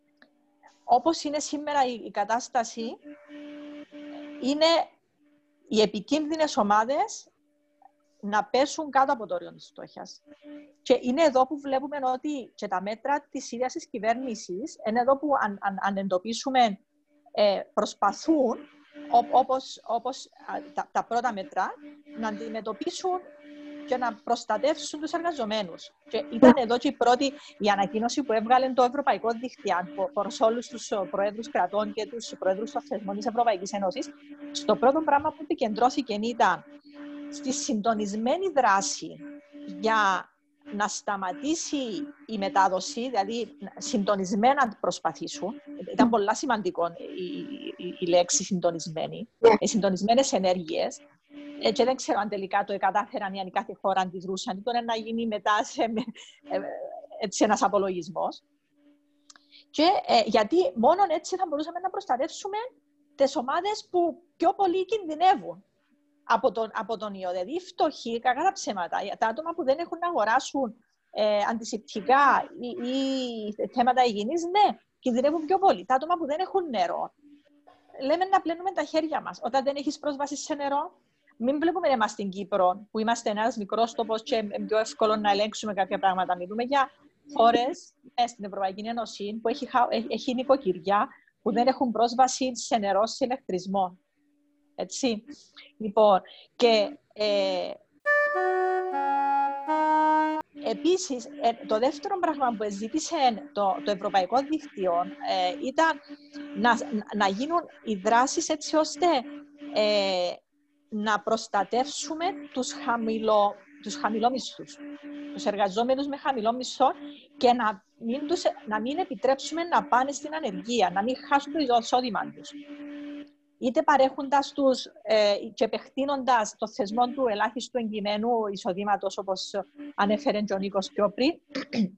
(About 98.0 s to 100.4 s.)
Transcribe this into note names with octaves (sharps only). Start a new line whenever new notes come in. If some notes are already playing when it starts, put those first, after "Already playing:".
D5
F#4
C#4
D#4